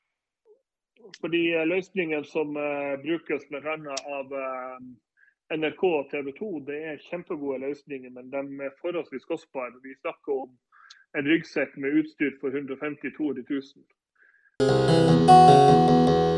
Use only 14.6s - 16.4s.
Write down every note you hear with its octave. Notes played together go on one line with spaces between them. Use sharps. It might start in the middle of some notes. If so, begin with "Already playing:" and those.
Already playing: C3 G#4
C2
E3
E2
E2 F#4
C#3
E2
E2
E2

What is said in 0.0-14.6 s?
Fordi løsningen som uh, brukes bl.a. av NRK og TV 2, det er kjempegode løsninger, men de er forholdsvis kostbare. Vi snakker om en ryggsekk med utstyr for 150 000-200 000.